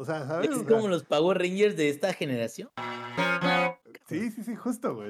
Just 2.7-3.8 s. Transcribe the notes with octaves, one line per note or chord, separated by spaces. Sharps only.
A#2
F3 C#4 A#4
F3 B3 C#4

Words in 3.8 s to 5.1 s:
cabrón. Sí, sí, sí, justo, güey.